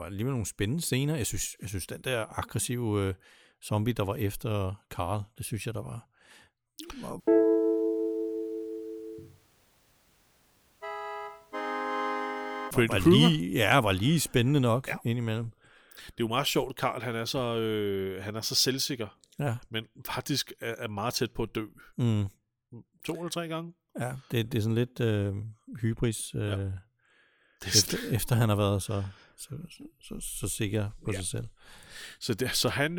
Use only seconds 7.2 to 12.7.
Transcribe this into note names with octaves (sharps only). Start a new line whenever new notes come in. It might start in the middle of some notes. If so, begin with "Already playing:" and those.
E4 A4
G#4 E5 B5
C4 D#4 G#4 C6